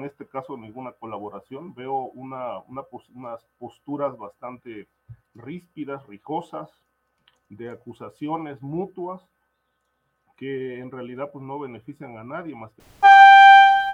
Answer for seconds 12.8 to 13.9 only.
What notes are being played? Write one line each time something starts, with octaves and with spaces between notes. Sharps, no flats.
G5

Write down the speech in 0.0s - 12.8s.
este caso ninguna colaboración, veo una, una, unas posturas bastante ríspidas, rijosas, de acusaciones mutuas que en realidad pues no benefician a nadie más que